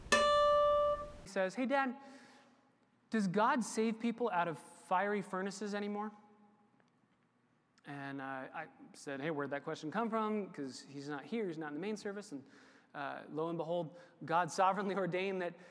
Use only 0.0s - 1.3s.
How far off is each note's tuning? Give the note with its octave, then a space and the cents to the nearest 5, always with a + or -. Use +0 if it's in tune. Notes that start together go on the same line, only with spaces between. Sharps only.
D5 +0